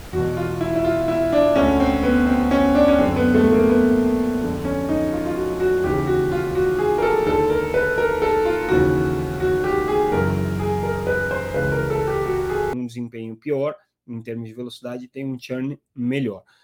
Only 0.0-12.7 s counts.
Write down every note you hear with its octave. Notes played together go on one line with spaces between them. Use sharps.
E2 B2 F#4
F4
E4
E4
F4
E4
D4
D2 D3 C#4
C4
B3
C4
C#4
D4
C#4
F#2 D3 C4
B3
A3
A#3
B3
F2 D3
C#4
D#4
F4
F4
F#4
F#4
D#2 C#3 E3 G4
F#4
F4
F#4
G#4
A#4
A4
D#2 D3 A4
A#4
B4
A#4
A4
F4
D#2 C#3 E3 F#4
F#4
G4
G#4
F#2 C#3 E3 A#4
G#4
A#4
B4
C5
C#2 C#3 E3 B4
A#4
A4
G4
F#4
G#4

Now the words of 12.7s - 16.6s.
um desempenho pior, em termos de velocidade, têm um churn melhor.